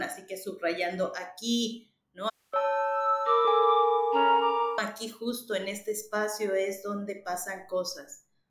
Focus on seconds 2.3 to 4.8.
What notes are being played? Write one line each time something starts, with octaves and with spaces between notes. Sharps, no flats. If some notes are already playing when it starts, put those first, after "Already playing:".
C#5 A5 E6
A#4 B5 D6
A4 G#5
C#4 A#5
D6